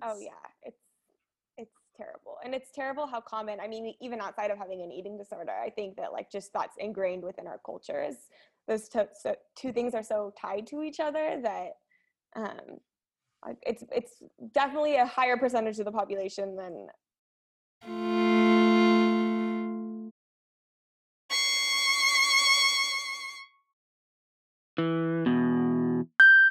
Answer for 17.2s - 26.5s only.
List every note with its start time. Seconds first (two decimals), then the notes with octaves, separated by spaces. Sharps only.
17.86 A3 F4
21.31 C#6 C7
24.78 E3
25.26 E2 B2
26.20 G6